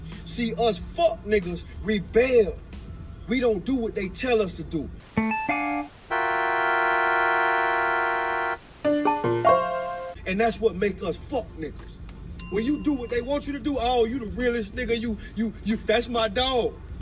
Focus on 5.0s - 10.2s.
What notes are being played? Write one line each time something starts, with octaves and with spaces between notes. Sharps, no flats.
A3
A5
D4 F5 F#5 G#5 D6
F4 F#4 A#4 E5 G5
D4
G#4 A5
A#2
C5 E5 F5 C#6